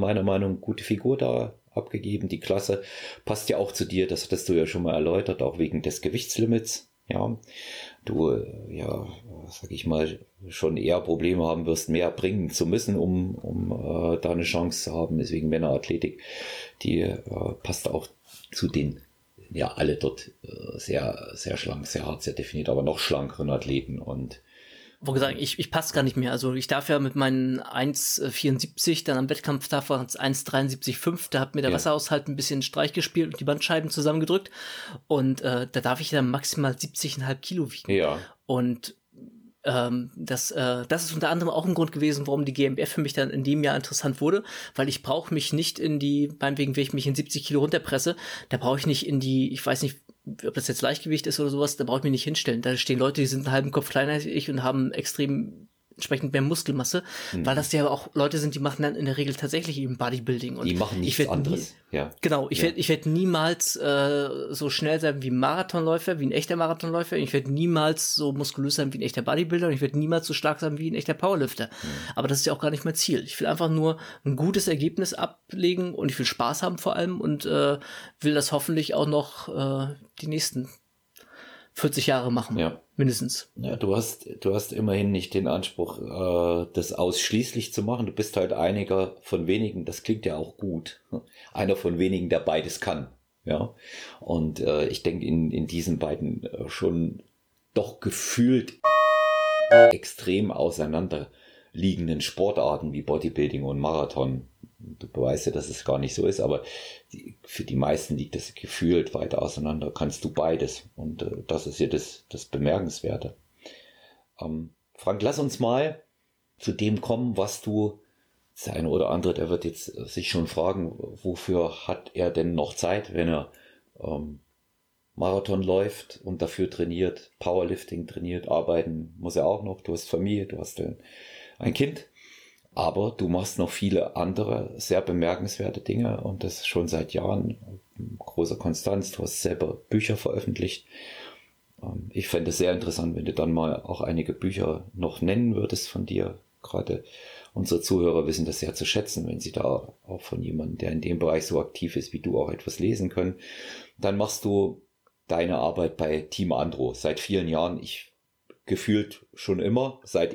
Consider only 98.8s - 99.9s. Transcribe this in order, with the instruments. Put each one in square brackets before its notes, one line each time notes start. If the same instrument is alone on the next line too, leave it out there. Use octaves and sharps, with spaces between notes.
[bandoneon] D#5 [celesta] C#6
[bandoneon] A#2 F#5 [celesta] D5